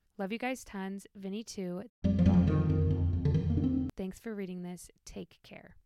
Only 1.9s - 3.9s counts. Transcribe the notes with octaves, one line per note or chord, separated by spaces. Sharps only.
F2 G3
F3
F2 G3
F3
D3 D#3
F2
F2
F2
D3
F2 D#3
A#3
D3 D4
C4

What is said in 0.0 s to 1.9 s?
Love you guys tons. Vinny too.